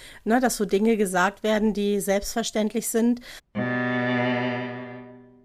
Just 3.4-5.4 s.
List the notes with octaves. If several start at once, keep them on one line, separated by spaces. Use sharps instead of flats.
B2 G3